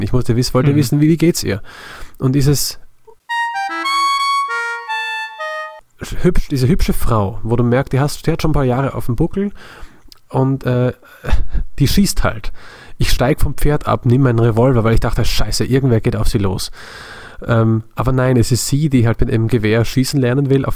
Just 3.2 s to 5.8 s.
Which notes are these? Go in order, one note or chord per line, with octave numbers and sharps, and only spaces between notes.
A#5
G5
E4
C#6
C#6
A#4
A5
D#5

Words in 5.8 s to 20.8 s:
hübsch, diese hübsche Frau, wo du merkst, die, hast, die hat schon ein paar Jahre auf dem Buckel und äh, die schießt halt. Ich steige vom Pferd ab, nehme meinen Revolver, weil ich dachte, scheiße, irgendwer geht auf sie los. Ähm, aber nein, es ist sie, die halt mit einem Gewehr schießen lernen will, auf